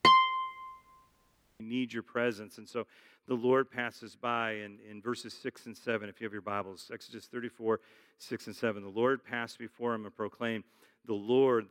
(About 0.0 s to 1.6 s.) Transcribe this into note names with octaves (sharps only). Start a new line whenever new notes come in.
C6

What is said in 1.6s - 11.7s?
need your presence. And so the Lord passes by in, in verses 6 and 7, if you have your Bibles, Exodus 34, 6 and 7. The Lord passed before him and proclaimed, The Lord,